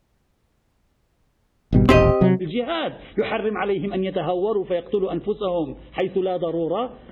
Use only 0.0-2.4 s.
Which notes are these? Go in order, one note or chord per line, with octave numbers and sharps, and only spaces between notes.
G#1 B2 G3
D#1 A1 C4 G4 D#5
C3 F#3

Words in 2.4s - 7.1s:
الجهاد يحرم عليهم أن يتهوروا فيقتلوا أنفسهم حيث لا ضرورة